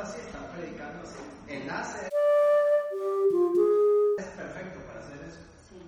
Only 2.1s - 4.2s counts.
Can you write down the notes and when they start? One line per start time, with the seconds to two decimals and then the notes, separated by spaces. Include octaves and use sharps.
2.12 D5
2.92 G4
3.32 F4
3.56 G#4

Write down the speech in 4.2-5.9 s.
es perfecto para hacer eso.